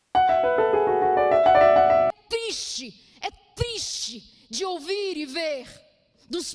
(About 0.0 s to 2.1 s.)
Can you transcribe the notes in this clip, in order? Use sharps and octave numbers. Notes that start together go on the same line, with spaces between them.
F#5
E5
B4
A4
G#4
F#4
F#4
D5
E5
F#5
D5
E5
F#5
E5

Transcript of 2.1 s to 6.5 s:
triste, é triste de ouvir e ver dos